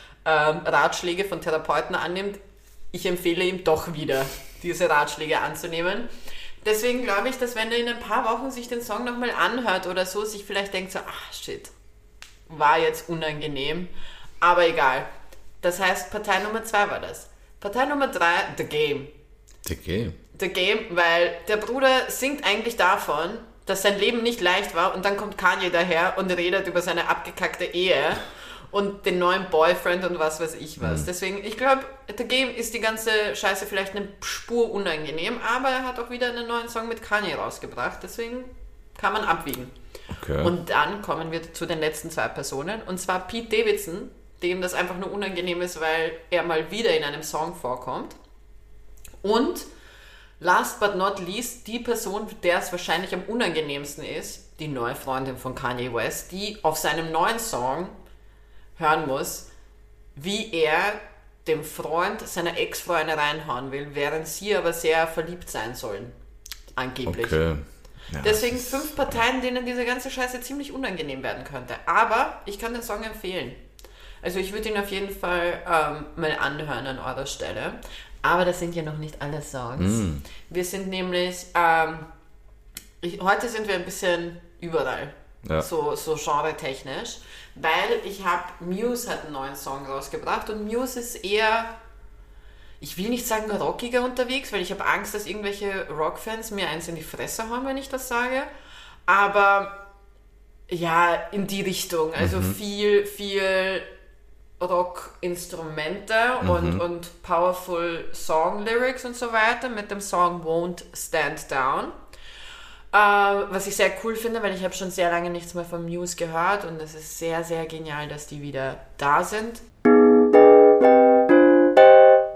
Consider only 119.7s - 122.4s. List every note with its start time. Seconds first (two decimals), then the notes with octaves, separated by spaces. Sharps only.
119.85 B3 D#4 G#4
120.33 D4 G#4 B4 D#5 G5
120.81 C4 G4 B4 D#5 G5
121.29 D4 F4 C5
121.77 G4 C5 D#5 G5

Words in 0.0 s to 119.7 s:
ähm, Ratschläge von Therapeuten annimmt. Ich empfehle ihm doch wieder, diese Ratschläge anzunehmen. Deswegen glaube ich, dass wenn er in ein paar Wochen sich den Song nochmal anhört oder so, sich vielleicht denkt so, ah shit, war jetzt unangenehm, aber egal. Das heißt, Partei Nummer zwei war das. Partei Nummer drei, The Game. The Game. The Game, weil der Bruder singt eigentlich davon, dass sein Leben nicht leicht war und dann kommt Kanye daher und redet über seine abgekackte Ehe und den neuen Boyfriend und was weiß ich was. Deswegen, ich glaube, The Game ist die ganze Scheiße vielleicht eine Spur unangenehm, aber er hat auch wieder einen neuen Song mit Kanye rausgebracht, deswegen kann man abwiegen. Okay. Und dann kommen wir zu den letzten zwei Personen. Und zwar Pete Davidson, dem das einfach nur unangenehm ist, weil er mal wieder in einem Song vorkommt. Und last but not least, die Person, der es wahrscheinlich am unangenehmsten ist, die neue Freundin von Kanye West, die auf seinem neuen Song hören muss, wie er dem Freund seiner Ex-Frau eine reinhauen will, während sie aber sehr verliebt sein sollen. Angeblich. okay. Ja, Deswegen fünf Parteien, denen diese ganze Scheiße ziemlich unangenehm werden könnte. Aber ich kann den Song empfehlen. Also ich würde ihn auf jeden Fall ähm, mal anhören an eurer Stelle. Aber das sind ja noch nicht alle Songs. Wir sind nämlich, ähm, ich, heute sind wir ein bisschen überall. Ja. So, so genre-technisch. Weil ich habe, Muse hat einen neuen Song rausgebracht und Muse ist eher ich will nicht sagen rockiger unterwegs, weil ich habe Angst, dass irgendwelche Rockfans mir eins in die Fresse hauen, wenn ich das sage. Aber ja, in die Richtung. Also viel, viel Rockinstrumente und, und powerful Song Lyrics und so weiter mit dem Song Won't Stand Down. Äh, was ich sehr cool finde, weil ich habe schon sehr lange nichts mehr von Muse gehört und es ist sehr, sehr genial, dass die wieder da sind.